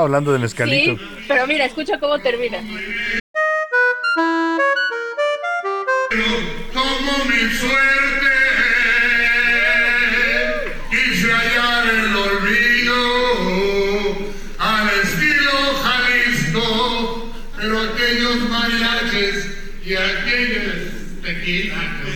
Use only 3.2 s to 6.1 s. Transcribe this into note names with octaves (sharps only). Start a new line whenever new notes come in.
D#5
B4
F6
E4
C#5
F#6
A#4
D5
F5
G4
C5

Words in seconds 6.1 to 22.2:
Como mi suerte, quise hallar el olvido al estilo Jalisco, pero aquellos mariachis y aquellos tequilas